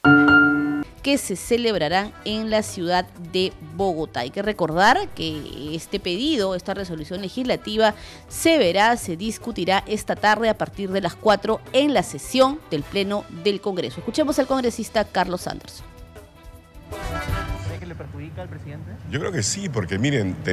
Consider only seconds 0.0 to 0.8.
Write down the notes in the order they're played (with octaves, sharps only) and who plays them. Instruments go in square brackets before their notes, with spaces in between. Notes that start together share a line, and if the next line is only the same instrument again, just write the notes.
[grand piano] D3 F6
F6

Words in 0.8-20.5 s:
que se celebrarán en la ciudad de Bogotá. Hay que recordar que este pedido, esta resolución legislativa, se verá, se discutirá esta tarde a partir de las 4 en la sesión del Pleno del Congreso. Escuchemos al congresista Carlos Sanders. ¿Cree que le perjudica al presidente? Yo creo que sí, porque miren,